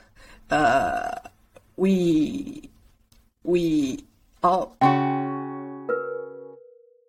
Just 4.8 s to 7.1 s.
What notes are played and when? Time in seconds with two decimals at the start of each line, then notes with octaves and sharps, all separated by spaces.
4.81 C#3 C#4 F#4 G5 C6
5.89 A#4 B4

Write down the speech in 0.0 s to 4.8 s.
uh, we we uh,